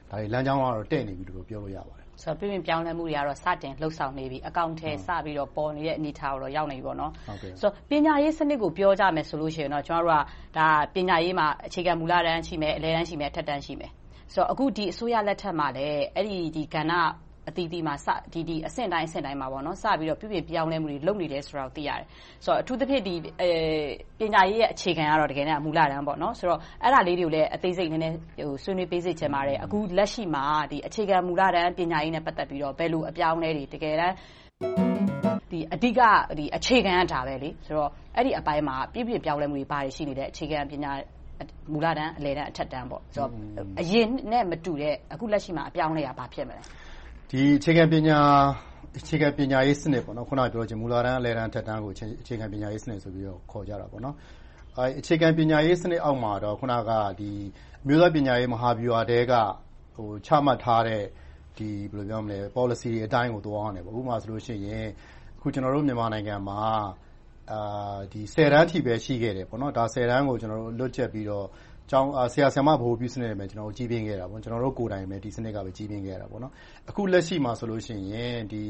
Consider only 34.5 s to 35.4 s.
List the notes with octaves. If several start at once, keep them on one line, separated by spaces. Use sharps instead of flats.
F#4 E5
F#3 A#3 B3
G3 G#3
C#3
A#2 G#3 A#3 E5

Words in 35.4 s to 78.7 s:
အဓိကအခြေခံက ဒါပဲလေ။အဲဒီအပိုင်းမှာ ပြုပြင်ပြောင်းလဲမှုတွေ ဘာတွေရှိနေလဲ။အခြေခံပညာမူလတန်း၊အလယ်တန်း၊အထက်တန်း-အရင်နဲ့မတူတဲ့ အခုလက်ရှိမှာ အပြောင်းအလဲက ဘာဖြစ်မလဲ။အခြေခံပညာရေးစနစ်-အခုနပြောတဲ့မူလတန်း၊အလယ်တန်း၊အထက်တန်းကိုအခြေခံပညာရေးစနစ်ဆိုပြီးခေါ်ကြတယ်။အခြေခံပညာရေးစနစ်အောက်မှာတော့အခုနကအမျိုးသားပညာရေးမဟာဗျူဟာထဲကချမှတ်ထားတဲ့ပေါ်လစီတွေအတိုင်းကိုသွားနေတယ်။ဥပမာဆိုရင်အခုကျနော်တို့မြန်မာနိုင်ငံမှာဆယ်တန်းအထိပဲရှိခဲ့တယ်။ဆယ်တန်းကိုလွတ်ချက်ပြီးတော့ဆရာ၊ဆရာမ ဗဟိုပြုစနစ်နဲ့ကြီးပြင်းခဲ့တယ်။ကျနော်တို့ကိုယ်တိုင်ပဲ ဒီစနစ်နဲ့ကြီးပြင်းခဲ့တယ်။အခုလက်ရှိမှာဆိုရင် ဆ